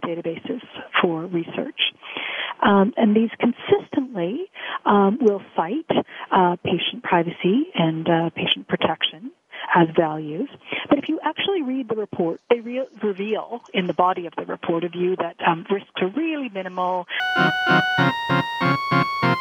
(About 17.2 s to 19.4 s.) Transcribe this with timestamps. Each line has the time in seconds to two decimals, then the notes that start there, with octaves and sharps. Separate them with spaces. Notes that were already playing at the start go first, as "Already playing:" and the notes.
Already playing: F#5
17.36 D#3 F#3 C4 F4
17.67 D#3 F#3 C4 F4
17.98 C#3 F3 C4 A#5
18.29 C#3 F3 C4
18.61 C#3 F3 C4 C#6
18.91 C#3 F3 C4
19.22 C3 F3 A#3 C6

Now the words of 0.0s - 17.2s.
databases for research. Um, and these consistently um, will cite uh, patient privacy and uh, patient protection as values. But if you actually read the report, they re- reveal in the body of the report a view that um, risks are really minimal.